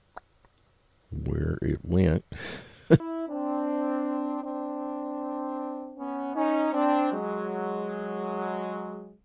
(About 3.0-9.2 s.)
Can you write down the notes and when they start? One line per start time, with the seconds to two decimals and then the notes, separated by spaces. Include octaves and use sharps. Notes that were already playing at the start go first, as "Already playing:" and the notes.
Already playing: E4
3.28 C4 D4
4.44 C4 D4
5.97 B3 C#4
6.35 C#4 D#4
6.73 C4 D4
7.12 F#3 G#3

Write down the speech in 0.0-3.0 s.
where it went.